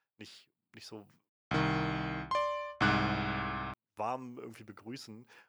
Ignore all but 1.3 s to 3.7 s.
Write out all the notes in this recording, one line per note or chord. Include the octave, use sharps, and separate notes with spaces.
C2 D#3
D5 C6
C2 G#2 F#6